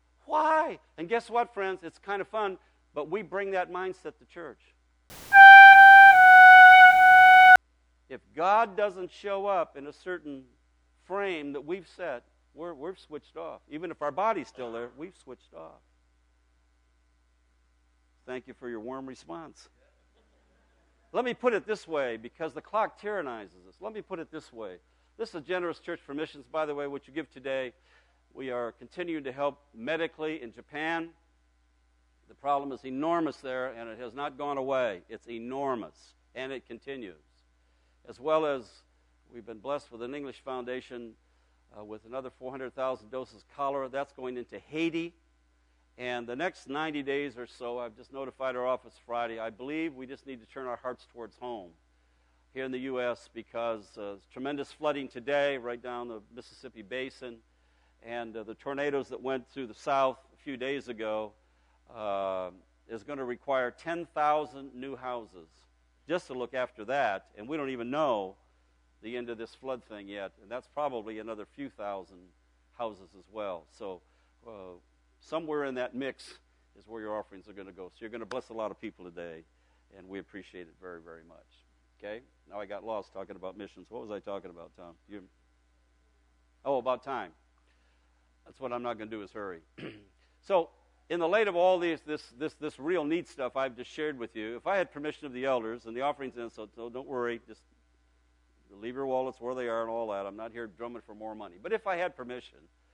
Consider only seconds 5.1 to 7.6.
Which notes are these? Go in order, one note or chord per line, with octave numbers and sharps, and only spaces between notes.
G5
G5
F#5
F#5